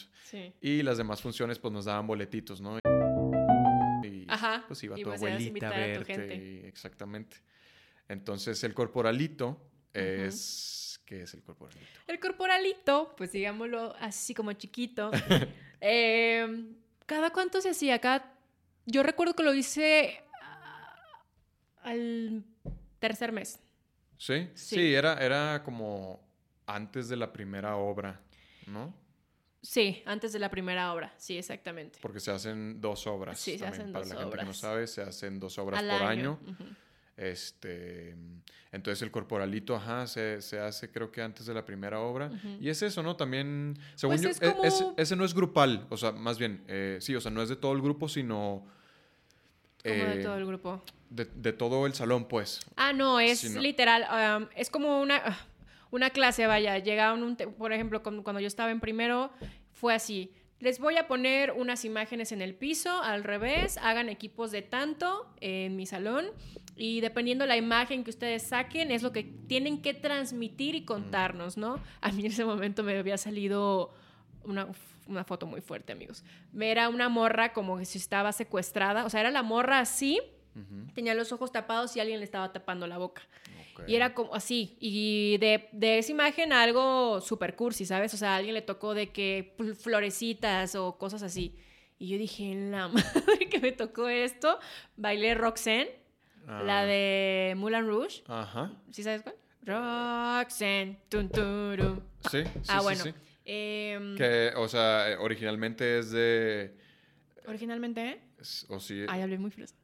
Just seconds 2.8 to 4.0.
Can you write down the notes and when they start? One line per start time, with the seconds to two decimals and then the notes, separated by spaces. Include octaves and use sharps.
2.85 C2 D5
3.01 E5
3.16 C2
3.33 E5
3.48 B2 F#5
3.65 G5
3.81 G#5